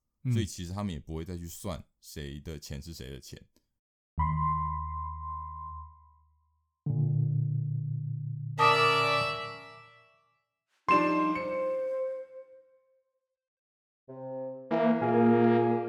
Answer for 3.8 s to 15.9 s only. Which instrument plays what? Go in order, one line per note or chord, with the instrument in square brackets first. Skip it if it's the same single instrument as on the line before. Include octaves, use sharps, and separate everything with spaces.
[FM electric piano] D#2 B5 C6
[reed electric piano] A#2 D3
[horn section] C#4 A#4 D5 [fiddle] E5 [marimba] A5 D6 D#6
[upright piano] F3 G3 D4 [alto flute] D#4 [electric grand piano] C6 E7
[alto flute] C5 [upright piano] C#7
[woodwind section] C3
[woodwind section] E3 [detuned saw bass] A#3
[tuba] A#2 [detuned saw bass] A#3 [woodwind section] G#4 F5 G#5